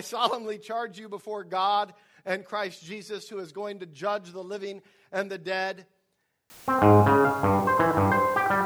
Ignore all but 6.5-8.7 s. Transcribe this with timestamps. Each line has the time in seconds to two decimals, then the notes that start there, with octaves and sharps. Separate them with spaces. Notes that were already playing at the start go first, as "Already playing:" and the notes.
6.68 C4
6.82 G#2
7.06 C#3
7.25 F5
7.43 G2
7.67 C5
7.79 E3
7.97 G2
8.12 C5
8.36 G4
8.50 G3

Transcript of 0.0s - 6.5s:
solemnly charge you before God and Christ Jesus, who is going to judge the living and the dead.